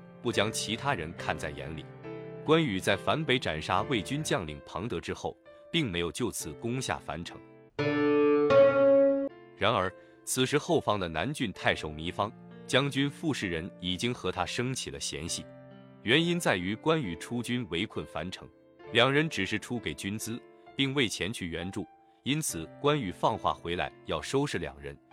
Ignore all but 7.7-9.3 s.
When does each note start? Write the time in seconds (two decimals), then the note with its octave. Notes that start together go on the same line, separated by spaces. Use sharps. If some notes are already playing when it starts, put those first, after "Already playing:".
7.79 D3
8.50 C#4